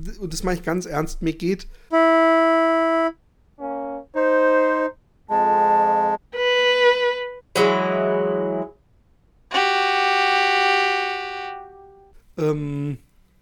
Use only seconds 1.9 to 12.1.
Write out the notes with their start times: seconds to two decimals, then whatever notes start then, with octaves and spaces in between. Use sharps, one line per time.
1.93 E4
3.59 A#3 C#4
4.15 D#4 C5
5.30 F2 G#3 A5
6.36 B4
7.56 E3 F#3 G#3 E4
9.52 F#4 G4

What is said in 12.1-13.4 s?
ähm,